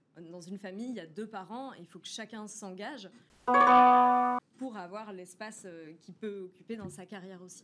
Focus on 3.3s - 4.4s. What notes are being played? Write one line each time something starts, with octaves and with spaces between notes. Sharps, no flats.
B3
C#5
D5
B3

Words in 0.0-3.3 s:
Dans une famille, il y a deux parents, et il faut que chacun s'engage